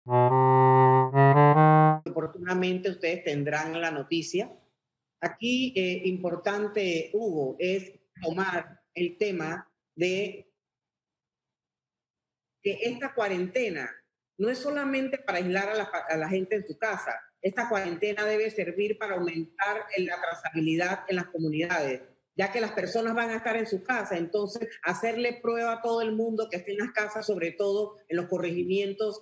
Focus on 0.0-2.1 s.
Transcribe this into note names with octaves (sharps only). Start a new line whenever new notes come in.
B2
C3
C#3
D3
D#3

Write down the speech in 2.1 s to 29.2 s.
oportunamente ustedes tendrán la noticia. Aquí eh, importante, Hugo, es tomar el tema de que esta cuarentena no es solamente para aislar a la gente en su casa, esta cuarentena debe servir para aumentar la trazabilidad en las comunidades, ya que las personas van a estar en su casa. Entonces, hacerle prueba a todo el mundo que esté en las casas, sobre todo en los corregimientos